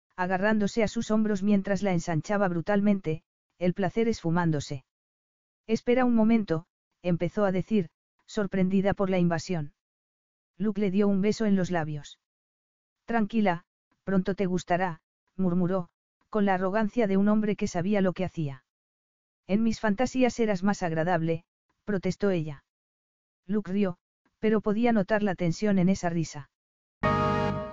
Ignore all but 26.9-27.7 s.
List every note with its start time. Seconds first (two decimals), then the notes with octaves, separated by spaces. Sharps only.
27.03 G1 C2 G#3 A#3 D#5 C#6 D#6 A#6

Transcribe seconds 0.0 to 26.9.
agarrándose a sus hombros mientras la ensanchaba brutalmente, el placer esfumándose. Espera un momento, empezó a decir, sorprendida por la invasión. Luke le dio un beso en los labios. Tranquila, pronto te gustará, murmuró, con la arrogancia de un hombre que sabía lo que hacía. En mis fantasías eras más agradable, protestó ella. Luke rió, pero podía notar la tensión en esa risa.